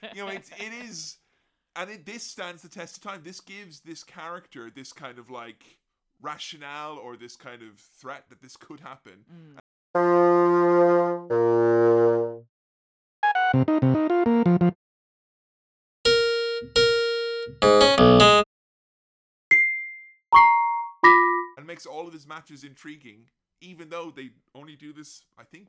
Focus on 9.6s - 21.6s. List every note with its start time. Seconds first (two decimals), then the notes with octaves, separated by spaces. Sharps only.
9.95 F3
11.31 A#2
13.23 G#5
13.35 F#5
13.54 C3
13.68 D#4
13.82 C3
13.95 D#4
14.10 F4
14.26 A#3
14.46 F3
14.61 F3
16.05 A#4
16.76 A#4
17.62 G#2
17.81 C#4
17.98 B1
18.20 G#3
19.51 C7
20.33 A#5 C#6 C7
21.03 F4 B5 D6 A#6 B6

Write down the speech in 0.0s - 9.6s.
you know, it's, it is. And it, this stands the test of time. This gives this character this kind of like rationale or this kind of threat that this could happen mm.